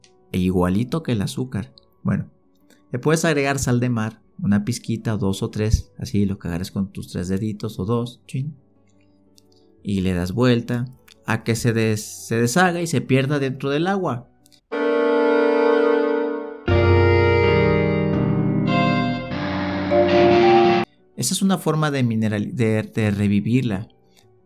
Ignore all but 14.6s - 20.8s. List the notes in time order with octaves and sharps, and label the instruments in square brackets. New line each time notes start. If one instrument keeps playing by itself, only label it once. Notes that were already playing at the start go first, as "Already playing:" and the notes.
[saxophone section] A3 B3 D4 A#4
[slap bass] B1 C4 [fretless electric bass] F#2 F#3 [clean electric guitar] F4 D5 [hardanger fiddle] G#4 A#4
[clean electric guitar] D#3 G3
[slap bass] E1 B2 D4
[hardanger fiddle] C5 F5
[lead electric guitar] F#2 D3
[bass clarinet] F4 [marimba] D5
[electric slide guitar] C3 G3 D#4 [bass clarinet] F4
[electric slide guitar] A2 A#3 F5
[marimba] G5
[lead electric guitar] F#3